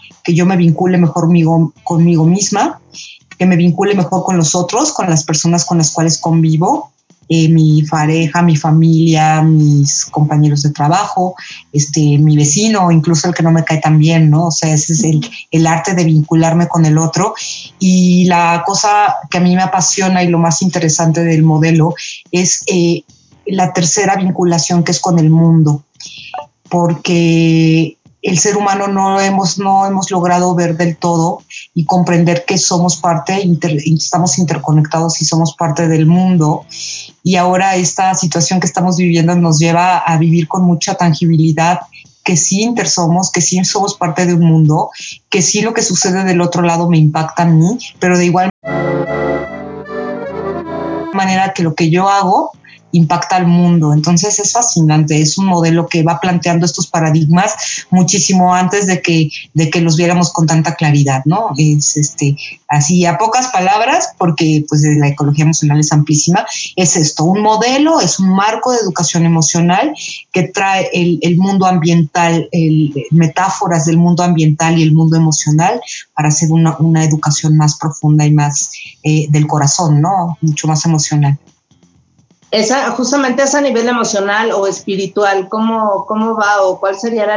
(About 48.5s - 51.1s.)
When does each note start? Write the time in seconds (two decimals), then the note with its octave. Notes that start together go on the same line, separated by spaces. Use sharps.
48.65 D2 D3 F3 C#4 E5
49.05 D2 D3 F3 C#4 E5
49.45 E2 D3 G3
49.84 E2 D3 G3 D5
50.15 A#4
50.24 E2 C#3 G3 C#5
50.33 A4
50.44 G4
50.54 F4
50.63 E2 C#3 G3 E4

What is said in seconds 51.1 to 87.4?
manera que lo que yo hago impacta al mundo. Entonces es fascinante, es un modelo que va planteando estos paradigmas muchísimo antes de que, de que los viéramos con tanta claridad, ¿no? Es este, así a pocas palabras, porque pues la ecología emocional es amplísima, es esto, un modelo, es un marco de educación emocional que trae el, mundo ambiental, el, metáforas del mundo ambiental y el mundo emocional para hacer una, educación más profunda y más eh, del corazón, ¿no? Mucho más emocional. Esa, justamente es a nivel emocional o espiritual, ¿cómo, ¿cómo va o cuál sería la